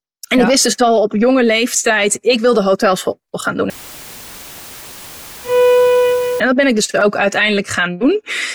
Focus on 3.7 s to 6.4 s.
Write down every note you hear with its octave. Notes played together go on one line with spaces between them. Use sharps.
B4